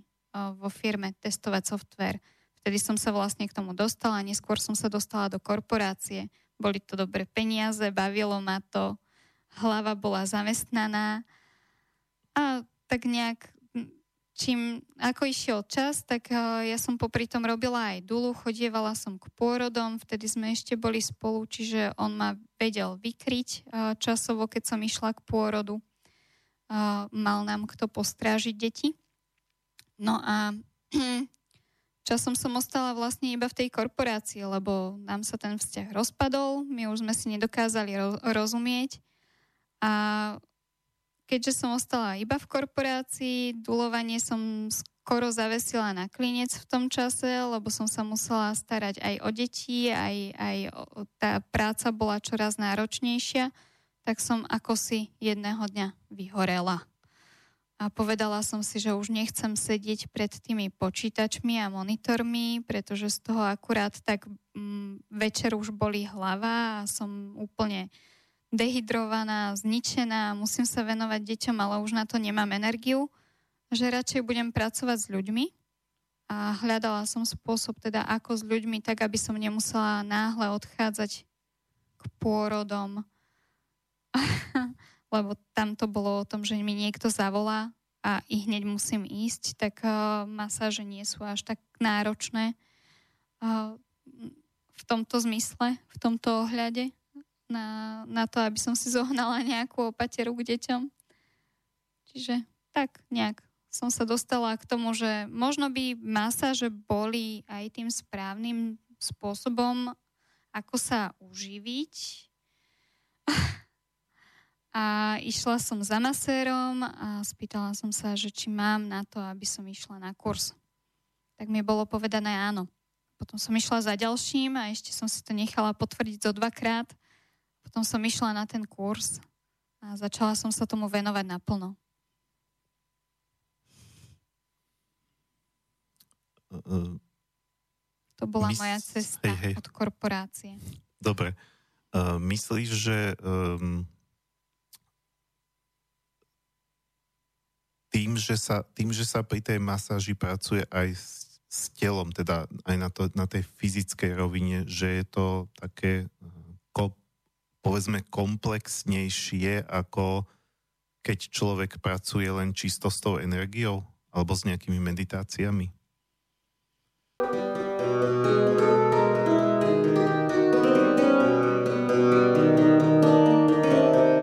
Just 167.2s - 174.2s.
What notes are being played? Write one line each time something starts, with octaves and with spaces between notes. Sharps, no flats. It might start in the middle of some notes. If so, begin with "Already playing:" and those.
Already playing: B3 G4
G3
G3
B2
B2
G#3 G#4
B2
A4
B2
G#3 A#4
G#3
E4
G#3
D#3 G#4
D#3
G4
D#3
D#3 F#4
B3
C4
G3
B3 C#4
B2
G3
B3
B2
G3
D#3
D#3
D#3
A#3 D4
A#3
D#3
C#4
C3 D4
C3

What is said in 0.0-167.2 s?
e, vo firme testovať software. Vtedy som sa vlastne k tomu dostala, neskôr som sa dostala do korporácie. Boli to dobré peniaze, bavilo ma to, hlava bola zamestnaná a tak nejak čím, ako išiel čas, tak uh, ja som popri tom robila aj dulu, chodievala som k pôrodom, vtedy sme ešte boli spolu, čiže on ma vedel vykryť uh, časovo, keď som išla k pôrodu. Uh, mal nám kto postrážiť deti. No a časom som ostala vlastne iba v tej korporácii, lebo nám sa ten vzťah rozpadol, my už sme si nedokázali ro- rozumieť a keďže som ostala iba v korporácii, dulovanie som skoro zavesila na klinec v tom čase, lebo som sa musela starať aj o deti, aj, aj tá práca bola čoraz náročnejšia, tak som ako si jedného dňa vyhorela. A povedala som si, že už nechcem sedieť pred tými počítačmi a monitormi, pretože z toho akurát tak mm, večer už boli hlava a som úplne dehydrovaná, zničená, musím sa venovať deťom, ale už na to nemám energiu, že radšej budem pracovať s ľuďmi. A hľadala som spôsob teda ako s ľuďmi, tak aby som nemusela náhle odchádzať k pôrodom, lebo tam to bolo o tom, že mi niekto zavolá a i hneď musím ísť, tak uh, masáže nie sú až tak náročné uh, v tomto zmysle, v tomto ohľade na, na to, aby som si zohnala nejakú opateru k deťom. Čiže tak nejak som sa dostala k tomu, že možno by masáže boli aj tým správnym spôsobom, ako sa uživiť. A išla som za masérom a spýtala som sa, že či mám na to, aby som išla na kurz. tak mi bolo povedané áno. Potom som išla za ďalším a ešte som si to nechala potvrdiť zo dvakrát. Potom som išla na ten kurz a začala som sa tomu venovať naplno. To bola Mys- moja cesta hej, hej. od korporácie. Dobre. Uh, myslíš, že um, tým, že sa, tým, že sa pri tej masáži pracuje aj s, s telom, teda aj na, to, na tej fyzickej rovine, že je to také, povedzme, komplexnejšie, ako keď človek pracuje len čisto s tou energiou alebo s nejakými meditáciami?